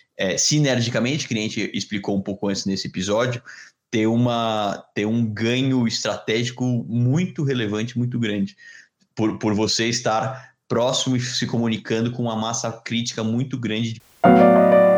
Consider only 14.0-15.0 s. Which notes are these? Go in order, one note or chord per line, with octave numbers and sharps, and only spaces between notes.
A2 F#3 B3 F5
D5
D#5
D5